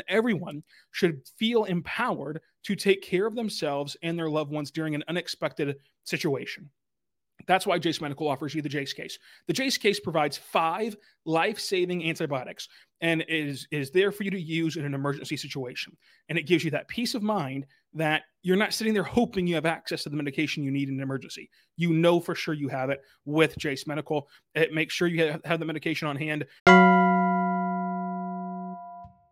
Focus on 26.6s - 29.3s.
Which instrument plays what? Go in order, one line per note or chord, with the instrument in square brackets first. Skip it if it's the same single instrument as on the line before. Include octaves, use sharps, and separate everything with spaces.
[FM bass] F#3 [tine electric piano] F5 B5